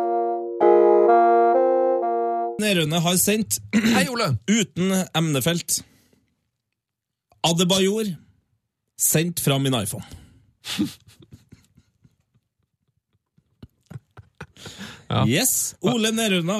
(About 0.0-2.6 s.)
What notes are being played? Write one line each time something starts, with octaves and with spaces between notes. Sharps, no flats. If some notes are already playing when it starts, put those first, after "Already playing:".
Already playing: A#3 F4 A#4 C#5
G#3 F4 A#4 F5 G#5
A#3
C4
A#3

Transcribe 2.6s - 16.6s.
Nerøne har sendt, Hei, Ole. uten emnefelt, Adebayor, sendt fra min iPhone. Ja. Yes, Ole Neruna